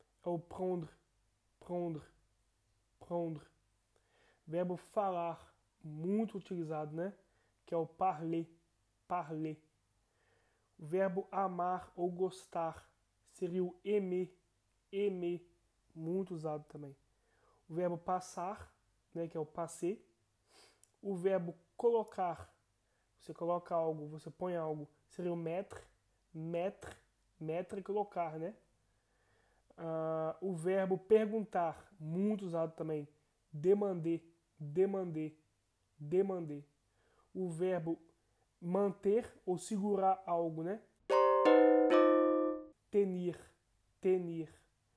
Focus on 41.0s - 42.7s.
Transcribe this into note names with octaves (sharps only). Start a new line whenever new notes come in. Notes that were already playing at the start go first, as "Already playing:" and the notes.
G4 C5 D5 A#5 C6
D#4 B4 C5 D#5 F#5
D#4 F4 C5 D#5 D6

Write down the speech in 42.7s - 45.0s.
Tenir, tenir.